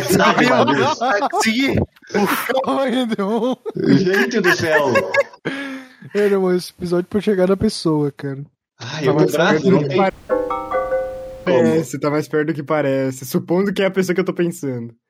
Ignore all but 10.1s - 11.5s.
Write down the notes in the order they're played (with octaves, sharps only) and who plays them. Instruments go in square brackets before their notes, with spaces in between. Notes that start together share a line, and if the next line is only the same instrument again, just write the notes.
[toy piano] D4 D#4 G4 B4 C5 D#5
G5 A#5 D6 E6
G#4 C5 F5 F#5 D6
C5 F#5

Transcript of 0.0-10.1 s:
Não. Maurício. Sim. Ai, não. Gente do céu. Era um esse episódio pra chegar na pessoa, cara. Tá eu tô mais bravo, perto do não que tem como.